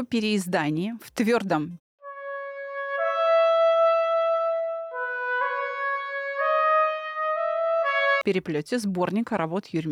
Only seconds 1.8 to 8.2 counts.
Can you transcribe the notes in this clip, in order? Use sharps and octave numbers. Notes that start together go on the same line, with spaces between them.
C#5
E5
B4
C#5
D#5
E5
C#5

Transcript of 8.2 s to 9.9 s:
переплете сборника работ Юрия